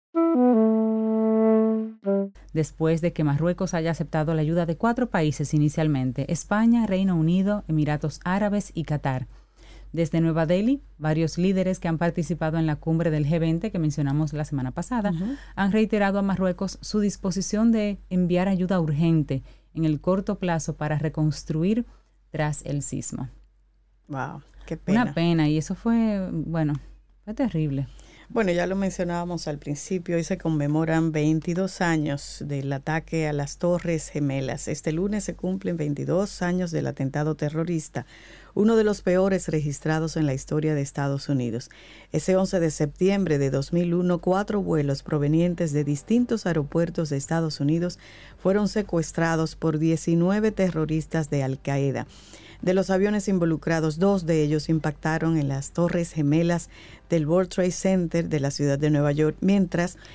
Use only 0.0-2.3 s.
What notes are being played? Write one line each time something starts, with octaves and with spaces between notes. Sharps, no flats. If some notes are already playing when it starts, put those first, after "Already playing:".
E4
B3
A3
G3